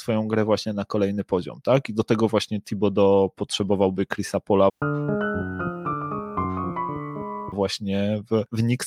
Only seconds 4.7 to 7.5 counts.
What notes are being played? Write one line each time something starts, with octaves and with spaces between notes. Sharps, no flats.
D3 D#6 F6
G#3
E6 F#6
F#2
F3 D#6 F6
D3 D6 E6
D6
G#3 C#6 D#6
F#2 C6 D6
C#6 D#6
F3
B5 C#6
D3
G#3